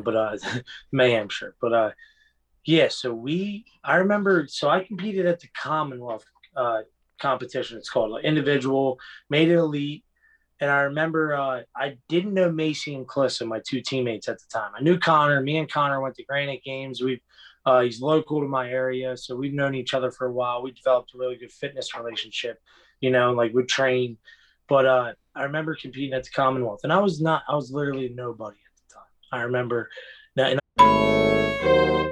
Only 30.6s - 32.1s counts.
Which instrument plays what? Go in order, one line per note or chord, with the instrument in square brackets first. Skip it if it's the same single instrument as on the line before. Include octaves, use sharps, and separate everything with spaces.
[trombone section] G#1 A3 [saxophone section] C#5 [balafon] B5
[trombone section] D#2 F#3 A#3 [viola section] C5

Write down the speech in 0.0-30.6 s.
but uh mayhem shirt but uh yeah so we i remember so i competed at the commonwealth uh competition it's called like individual made it elite and i remember uh i didn't know macy and Calissa, my two teammates at the time i knew connor me and connor went to granite games we've uh, he's local to my area, so we've known each other for a while. We developed a really good fitness relationship, you know, like we train. But uh, I remember competing at the Commonwealth, and I was not, I was literally nobody. I remember, and